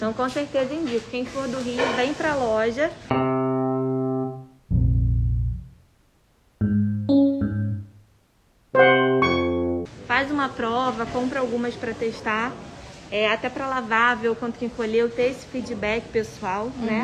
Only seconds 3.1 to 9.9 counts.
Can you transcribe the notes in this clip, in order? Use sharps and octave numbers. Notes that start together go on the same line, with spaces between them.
C3
A#1 F2 C3
G#2
C#4
G#2
C3 C5 F#5
F2 C#6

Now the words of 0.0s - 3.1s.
Então, com certeza indico. Quem for do Rio, vem pra loja,